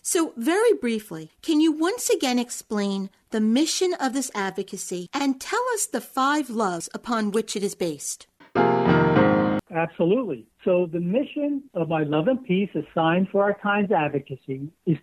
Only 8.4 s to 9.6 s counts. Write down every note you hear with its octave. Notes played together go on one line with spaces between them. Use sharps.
C3 F3 A#3 F4 G#4
F2 C3 D#3 A#3
A#1 G#2 D#3 C4